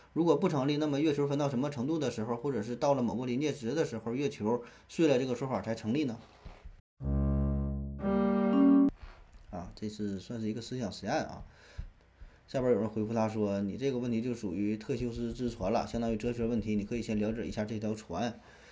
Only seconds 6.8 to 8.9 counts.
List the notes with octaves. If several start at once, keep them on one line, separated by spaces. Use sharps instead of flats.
C#2
G3 A#3
C#4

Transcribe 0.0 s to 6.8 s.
如果不成立，那么月球分到什么程度的时候，或者是到了某个临界值的时候，月球碎了，这个说法才成立呢？